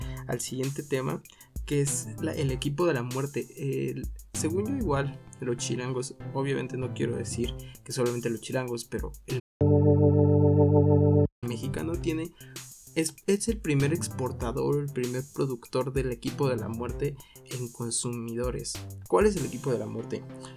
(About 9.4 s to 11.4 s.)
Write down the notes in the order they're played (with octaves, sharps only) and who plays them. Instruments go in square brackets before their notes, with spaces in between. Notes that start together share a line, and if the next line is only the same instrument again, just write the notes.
[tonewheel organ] G2 D3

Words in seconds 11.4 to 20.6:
mexicano tiene... Es, el primer exportador, el primer productor del equipo de la muerte en consumidores. ¿Cuál es el equipo de la muerte?